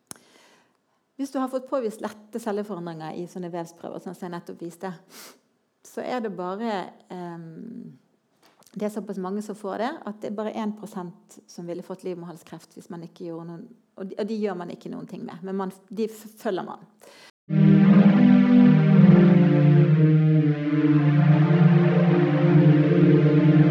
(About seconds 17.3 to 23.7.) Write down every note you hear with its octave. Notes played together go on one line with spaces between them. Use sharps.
D#3 G3
F3 G#3
G3 B3
D#3 G3
D3 F3
D#3
D#3
D3
D#3
D3 F3
D#3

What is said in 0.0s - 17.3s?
Hvis du har fått påvist lette celleforandringer i sånne vevsprøver, som jeg nettopp viste, så er det bare um, det er såpass mange som får det, at det er bare 1% som ville fått livmorhalskreft hvis man ikke gjorde noen Og de, og de gjør man ikke noen ting med, men man, de følger man